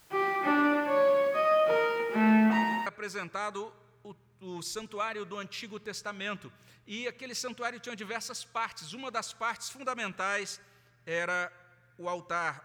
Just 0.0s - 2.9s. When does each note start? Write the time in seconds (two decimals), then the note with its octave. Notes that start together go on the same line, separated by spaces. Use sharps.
0.12 G4
0.43 D4
0.87 C#5
1.34 D#5
1.67 A#4
2.12 A3
2.52 A#5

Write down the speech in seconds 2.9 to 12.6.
apresentado o, o santuário do Antigo Testamento. E aquele santuário tinha diversas partes. Uma das partes fundamentais era o altar